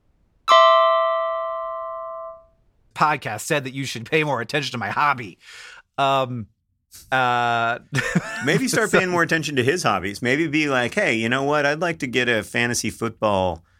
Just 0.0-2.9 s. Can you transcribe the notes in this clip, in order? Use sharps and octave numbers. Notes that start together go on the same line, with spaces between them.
E5 C6 D6 E6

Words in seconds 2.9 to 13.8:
podcast said that you should pay more attention to my hobby." Um, uh, Maybe start paying more attention to his hobbies. Maybe be like, hey, you know what? I'd like to get a fantasy football